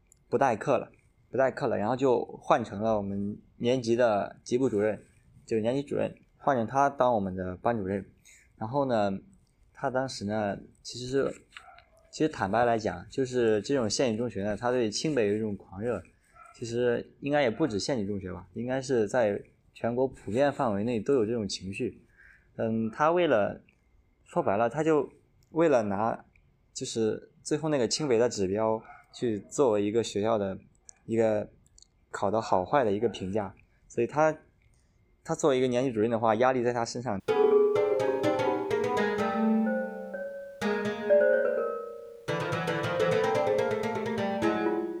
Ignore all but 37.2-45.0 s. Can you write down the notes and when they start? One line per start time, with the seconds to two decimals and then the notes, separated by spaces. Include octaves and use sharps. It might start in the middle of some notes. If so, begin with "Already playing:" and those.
37.28 B3 C#4 A4
37.36 G#4
37.44 G4
37.51 G#4
37.75 C4 D4 B4
37.91 G4
38.00 C#4 D#4
38.08 G4
38.23 C4 D4 D#4
38.39 B3 C#4
38.47 G4
38.71 A#3 G#4
38.84 B3
38.97 G#3 A#3
39.18 G3 A3 A#4
39.66 C5
40.14 C#5
40.62 G#3 A#3
40.85 G#3 A#3
41.10 D5
41.21 C5
41.33 C#5
41.45 B4
41.57 A#4
42.28 D3 E3
42.40 D#3 F3
42.52 E3 F#3
42.67 D3 E3
42.83 D#3 F3
43.00 E3 F#3 A4
43.11 A3 B3
43.24 A#3 C4
43.35 C4 D4
43.47 A3 G#4
43.58 A#3
43.71 A3
43.83 A#3
43.95 A3 G4
44.06 A#3
44.18 G3 A3
44.42 F#3 G#3 E4
44.66 F4